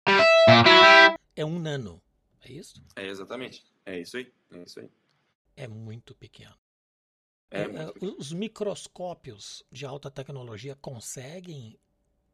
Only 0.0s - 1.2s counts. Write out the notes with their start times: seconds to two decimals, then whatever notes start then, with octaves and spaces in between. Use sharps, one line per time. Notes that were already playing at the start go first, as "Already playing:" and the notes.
0.08 G3
0.19 E5
0.48 A#2
0.66 F#3 E4
0.83 G3